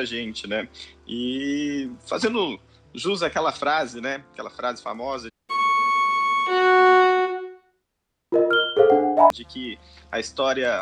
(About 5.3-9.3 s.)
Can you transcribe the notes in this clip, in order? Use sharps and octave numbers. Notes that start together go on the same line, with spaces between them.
C#6
F#4
F4 A#4 D#5
F6 G7
G#4 A4 C5 F5
D4 F#5
D#5 E5 F#5 G#5 A#5 B5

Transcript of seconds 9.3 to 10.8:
de que a história